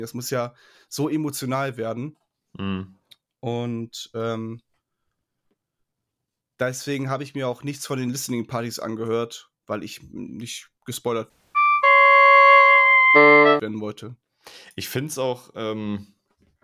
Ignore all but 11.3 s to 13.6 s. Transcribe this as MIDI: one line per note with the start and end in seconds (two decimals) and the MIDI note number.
11.55 11.77 86
11.84 13.04 73
11.84 13.45 84
13.15 13.56 50
13.45 13.53 76